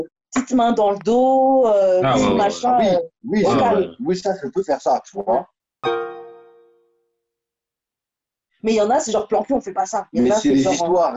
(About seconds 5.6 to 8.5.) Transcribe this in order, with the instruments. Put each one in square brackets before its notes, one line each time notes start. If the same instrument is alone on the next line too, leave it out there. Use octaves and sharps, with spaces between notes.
[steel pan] F4 A#4 G5 C#6 D#6